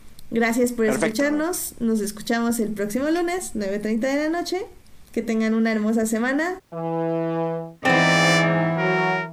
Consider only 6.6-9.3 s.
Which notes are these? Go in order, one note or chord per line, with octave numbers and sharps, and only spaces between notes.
E3
G#2 E3 B3 C4 D5
F#3 F#4 A#4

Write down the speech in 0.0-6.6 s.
Gracias por Perfecto. escucharnos. Nos escuchamos el próximo lunes, 9.30 de la noche. Que tengan una hermosa semana.